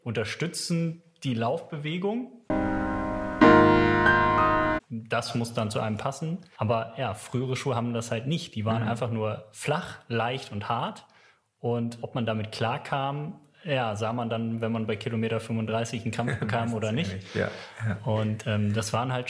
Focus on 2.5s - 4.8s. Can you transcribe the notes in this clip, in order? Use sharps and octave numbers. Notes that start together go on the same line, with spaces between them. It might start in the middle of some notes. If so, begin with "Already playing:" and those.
Already playing: G#2 G3 C4 D#4
G#2 D#3 A#3 F4
G6
D#6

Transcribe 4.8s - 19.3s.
Das muss dann zu einem passen. Aber ja, frühere Schuhe haben das halt nicht. Die waren mhm. einfach nur flach, leicht und hart. Und ob man damit klarkam, ja, sah man dann, wenn man bei Kilometer 35 einen Kampf bekam oder nicht. Ja, ja. Und ähm, das waren halt